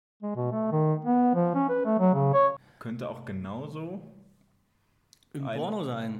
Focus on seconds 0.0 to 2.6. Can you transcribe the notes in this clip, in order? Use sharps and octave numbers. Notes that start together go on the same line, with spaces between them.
G#3
B2
A3
D#3
B3
F3
C#4
B4
A3
F#3
C#3
C#5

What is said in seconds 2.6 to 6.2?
könnte auch genauso Im Porno sein.